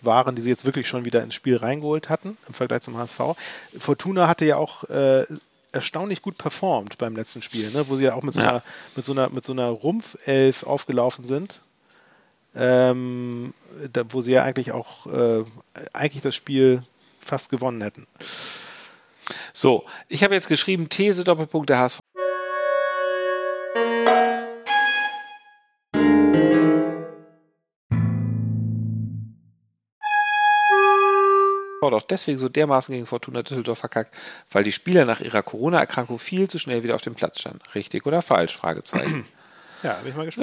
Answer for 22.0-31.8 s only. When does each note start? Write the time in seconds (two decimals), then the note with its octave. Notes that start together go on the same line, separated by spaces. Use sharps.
22.17 F#4 C#5 D5 C#6
23.75 A#3
24.06 E5 F#5
24.66 G#5
25.94 D2 G#3 A#4 F5
26.33 D#3 F3
26.50 E3 G4 C#5
27.91 A2 E3 B3
30.04 G#5
30.72 G4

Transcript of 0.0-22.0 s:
waren, die sie jetzt wirklich schon wieder ins Spiel reingeholt hatten im Vergleich zum HSV. Fortuna hatte ja auch äh, erstaunlich gut performt beim letzten Spiel, ne? wo sie ja auch mit so Ja. einer, mit so einer, mit so einer Rumpfelf aufgelaufen sind ähm, da, wo sie ja eigentlich auch äh, eigentlich das Spiel fast gewonnen hätten. So, ich habe jetzt geschrieben, These Doppelpunkt, der HSV